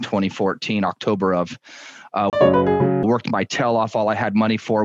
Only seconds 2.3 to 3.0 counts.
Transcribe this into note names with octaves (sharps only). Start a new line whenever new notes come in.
D5
F#1 F#2 C#3 F#3 C#5
B4
G#4
C#3 F#3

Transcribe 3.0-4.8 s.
worked my tail off. All I had money for